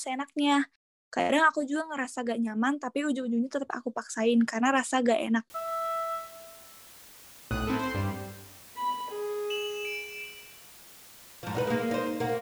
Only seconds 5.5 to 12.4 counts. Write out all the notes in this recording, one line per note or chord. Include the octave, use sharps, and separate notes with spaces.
E5
B1 A2 D#6 F#6
C4 E4 A4
C5 C6
G2 G3
B5
G#4
E7 F#7
D7
G#2 F3
D#4 F4 B4
G#3 A#3
D#4 C5
A#3 F#4